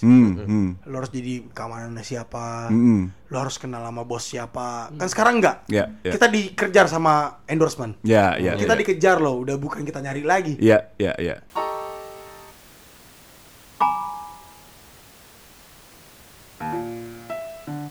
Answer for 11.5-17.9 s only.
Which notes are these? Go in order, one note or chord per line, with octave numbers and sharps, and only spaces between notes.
G4 A4 D#5 A#5 C#6
G#5 A#5 B5 D6
D#2
A#2
E5
D3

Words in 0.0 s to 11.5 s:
Hmm. Hmm. Lu harus jadi keamanannya siapa, Hmm. lu harus kenal sama bos siapa. Kan sekarang enggak. Ya, ya. Kita dikejar sama endorsement. Ya, ya. Kita ya. dikejar loh, udah bukan kita nyari lagi. Iya, iya, iya.